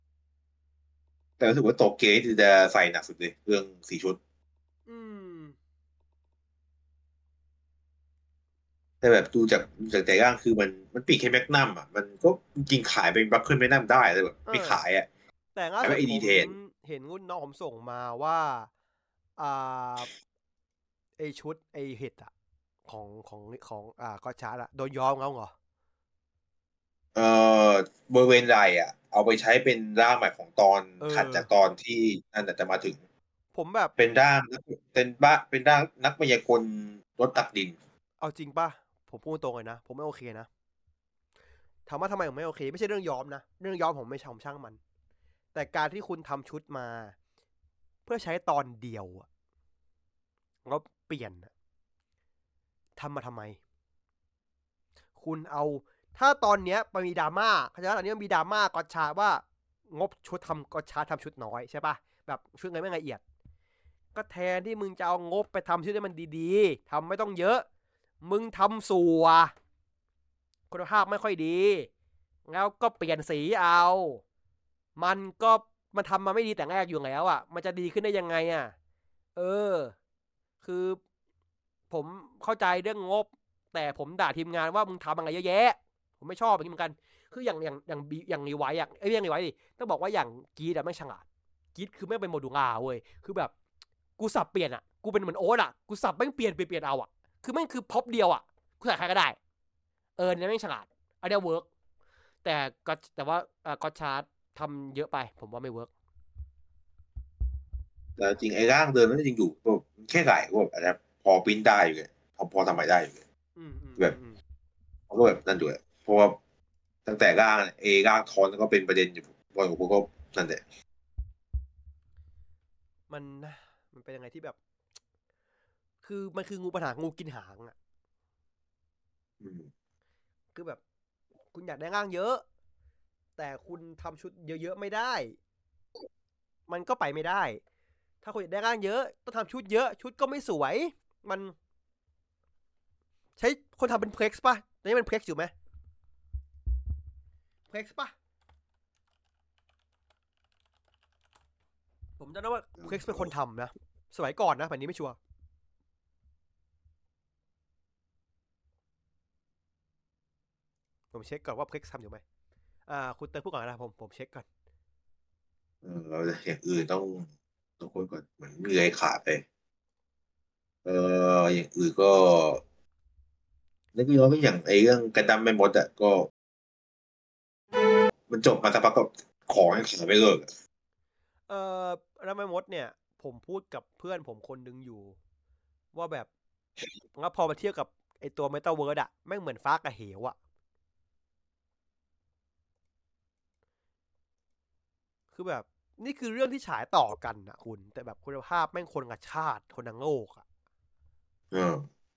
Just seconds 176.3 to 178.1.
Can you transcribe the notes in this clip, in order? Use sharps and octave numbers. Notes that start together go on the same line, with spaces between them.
G#3 A4 B4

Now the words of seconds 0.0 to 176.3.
แต่รู้สึกว่าโตเกียวนี่จะใส่หนักสุดเลยเรื่องสี่ชุดอืม แต่แบบดูจากดูจากแต่ร่างคือมันมันปีกแค่แมกนัมอะมันก็จริงๆขายเป็น buckle Magnum ได้แต่แบบไม่ขายอะ แต่ล่าสุดแล้วก็ผม ED10 เห็นงุ่นน้องผมส่งมาว่าอ่าไอชุดไอเห็ดอะของของของอ่าก็ชาร์ดอะโดนย้อมเขาเหรอเอ่อบริเวณไรอะ เอาไปใช้เป็นร่างใหม่ของตอนเออถัดจากตอนที่นั่นน่ะจะมาถึงผมแบบเป็นร่างเป็นบ้าเป็นร่างนักมายากลรถตักดินเอาจริงป่ะผมพูดตรงเลยนะ ผมไม่โอเคนะถามว่าทำไมผมไม่โอเค ไม่ใช่เรื่องย้อมนะ เรื่องย้อมผมไม่ชมช่างมันแต่การที่คุณทำชุดมาเพื่อใช้ตอนเดียวอะแล้วเปลี่ยนอะทำมาทำไมคุณเอาถ้าตอนเนี้ยมันมีดราม่าเข้าใจว่าตอนนี้มันมีดราม่ากอชาว่างบชุดทำกอชาทำชุดน้อยใช่ปะแบบชุดเงินไม่ละเอียดก็แทนที่มึงจะเอางบไปทำชุดให้มันดีๆทำไม่ต้องเยอะมึงทำสัวคุณภาพไม่ค่อยดีแล้วก็เปลี่ยนสีเอามันก็มันทำมาไม่ดีแต่แรกอยู่แล้วอะ่ะ มันจะดีขึ้นได้ยังไงอะ่ะเออคือผมเข้าใจเรื่องงบแต่ผมด่าทีมงานว่ามึงทำอะไรเยอะแยะผมไม่ชอบอย่างนี้เหมือนกันคืออย่างอย่างอย่างอย่างรีไวท์อะไอ้ยอย่างรีไวท์ดิต้องบอกว่าอย่าง Geats อะไม่ฉลาด Geats คือไม่เป็น modular เว้ย คือแบบ กูสับเปลี่ยนอะกูเป็นเหมือนโอ๊ตอะกูสับไม่เปลี่ยนเปลี่ยนเปลี่ยนเอาอะคือไม่งคือพบเดียวอะกูใส่ใครก็ได้เออเนี่ยไม่งฉลาดอันเนี้ยเวิร์กแต่ก็แต่ว่าเอ่อก็ชาร์จทำเยอะไป ผมว่าไม่เวิร์กแต่จริงไอ้ร่างเดิมนั้นจริงอยู่ก็แค่ไก่ก็แบบอะไรพอปริ้นได้อยู่เลยพอพอทำใหม่ได้อยู่เลยอืมอืมแบบอืมเขาก็แบบนั่นด้วยเพราะว่าตั้งแต่ร่างเอร่างทอนก็เป็นประเด็นอยู่พอผมก็นั่นแหละมันนะมันเป็นยังไงที่แบบคือมันคืองูปัญหางูกินหางอะอืมคือแบบคุณอยากได้ร่างเยอะแต่คุณทำชุดเยอะๆไม่ได้มันก็ไปไม่ได้ถ้าคุณอยากได้ร่างเยอะ ต้องทำชุดเยอะ ชุดก็ไม่สวยมันใช้คนทำเป็นเพล็กซ์ป่ะตอนนี้เป็นเพล็กซ์อยู่ไหมเพล็กซ์ป่ะผมจำได้ว่าเพล็กซ์เป็นคนทำนะสมัยก่อนนะแบบนี้ไม่ชัวร์ผมเช็คก่อนว่าเพล็กซ์ทำอยู่ไหมอ่า คุณเติมพูดก่อนนะผมผมเช็คก่อนเออเราอย่างอื่นต้องต้องคุยก่อนเหมือนมีอะไรขาดไปเอออย่างอื่นก็นึกย้อนก็อย่างไอ้เรื่องกันดั้มแม่มดอะก็